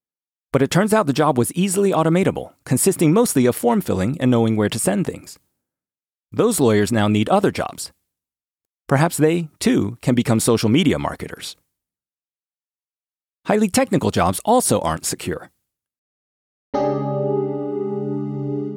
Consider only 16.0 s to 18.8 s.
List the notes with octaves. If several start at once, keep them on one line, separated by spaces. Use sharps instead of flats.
C#3 G#3 D4 G4 G#4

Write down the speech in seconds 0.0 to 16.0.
But it turns out the job was easily automatable, consisting mostly of form filling and knowing where to send things. Those lawyers now need other jobs. Perhaps they, too, can become social media marketers. Highly technical jobs also aren't secure.